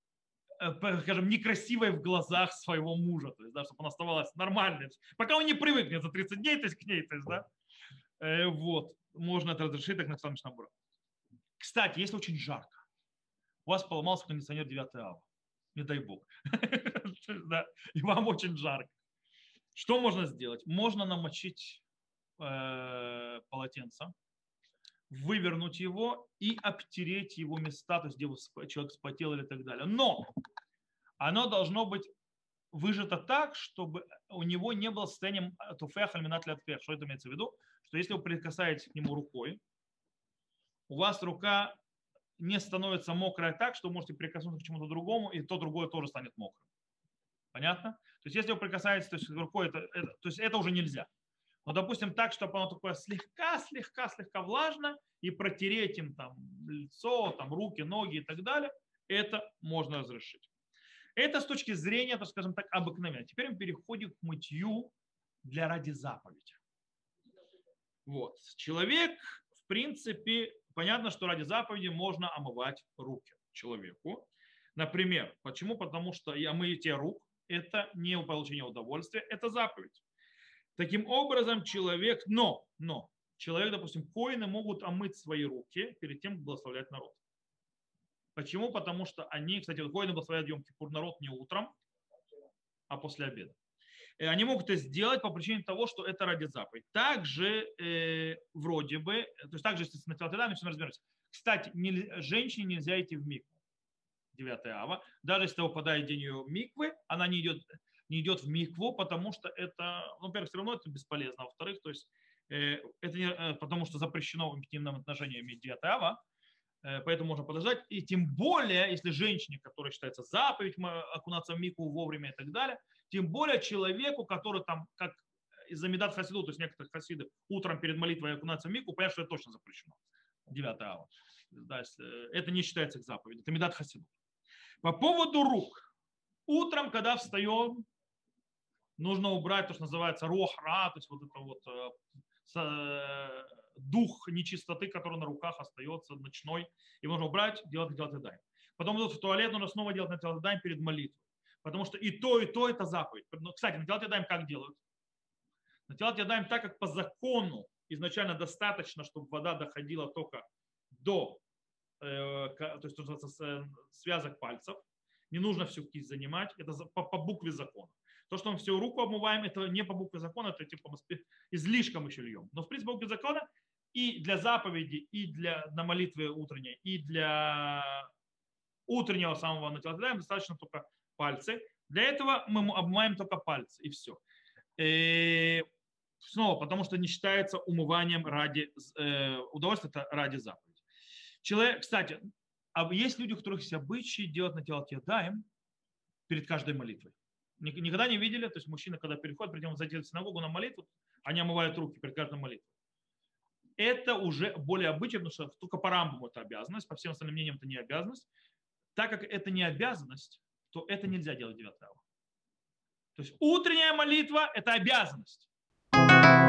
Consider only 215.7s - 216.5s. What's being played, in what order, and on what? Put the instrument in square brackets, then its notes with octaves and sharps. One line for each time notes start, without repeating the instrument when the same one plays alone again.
[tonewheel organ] C3 E3 C4 [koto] G#4
[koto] F#4
E4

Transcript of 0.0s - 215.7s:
э, скажем, некрасивой в глазах своего мужа, то есть, да, чтобы она оставалась нормальной, пока он не привыкнет за 30 дней, то есть, к ней, то есть, да, э, вот, можно это разрешить так на солнечном буре. Кстати, если очень жарко, у вас поломался кондиционер 9 ава, не дай бог, и вам очень жарко. Что можно сделать? Можно намочить э, полотенце, вывернуть его и обтереть его места, то есть где человек спотел или так далее. Но оно должно быть выжато так, чтобы у него не было состояния туфех альминат лятфех. Что это имеется в виду? Что если вы прикасаетесь к нему рукой, у вас рука не становится мокрая так, что вы можете прикоснуться к чему-то другому, и то другое тоже станет мокрым. Понятно? То есть если вы прикасаетесь то есть, рукой, это, это, то есть это уже нельзя. Но, допустим, так, чтобы оно такое слегка, слегка, слегка влажно, и протереть им там лицо, там руки, ноги и так далее, это можно разрешить. Это с точки зрения, так скажем так, обыкновенно. Теперь мы переходим к мытью для ради заповеди. Вот. Человек, в принципе, понятно, что ради заповеди можно омывать руки человеку. Например, почему? Потому что омытие рук– это не получение удовольствия, это заповедь. Таким образом, человек, но, но, человек, допустим, коины могут омыть свои руки перед тем, как благословлять народ. Почему? Потому что они, кстати, коины благословляют Йом Кипур народ не утром, а после обеда. Э, они могут это сделать по причине того, что это ради заповедь. Также э, вроде бы, то есть также, если на телотедами, все разберемся. Кстати, не, женщине нельзя идти в микву. 9 ава. Даже если выпадает день ее миквы, она не идет, не идет в микву, потому что это, ну, во-первых, все равно это бесполезно. Во-вторых, то есть э, это не, э, потому что запрещено в интимном отношении иметь 9 ава, э, поэтому можно подождать. И тем более, если женщине, которая считается заповедь окунаться в микву вовремя и так далее, тем более человеку, который там, как из-за медат хасиду, то есть некоторых хасидов, утром перед молитвой окунаться в микву, понятно, что это точно запрещено. 9 ава. Это не считается к заповеди. Это медат хасиду. По поводу рук. Утром, когда встаем, нужно убрать то, что называется рохра, то есть вот это вот э, э, дух нечистоты, который на руках остается ночной. Его нужно убрать, делать делать дай. Потом идут в туалет, нужно снова делать телодаем перед молитвой. Потому что и то, и то это заповедь. Но, кстати, на телот ядаем как делают? Телот ядаем так, как по закону изначально достаточно, чтобы вода доходила только до Э, то есть э, связок пальцев. Не нужно всю кисть занимать, это по, по букве закона. То, что мы всю руку обмываем, это не по букве закона, это типа излишком еще льем. Но в принципе по букве закона и для заповеди, и для на молитве утренней, и для утреннего самого натилодаем достаточно только пальцы. Для этого мы обмываем только пальцы, и все. И снова, потому что не считается умыванием ради э, удовольствия, это ради заповеди. Человек, кстати, а есть люди, у которых есть обычаи делать на тело даем перед каждой молитвой. Никогда не видели, то есть мужчина, когда переходит, придем зайти в синагогу на молитву, они омывают руки перед каждой молитвой. Это уже более обычно, потому что только по рамбуму это обязанность, по всем остальным мнениям это не обязанность. Так как это не обязанность, то это нельзя делать 9 То есть утренняя молитва– это обязанность,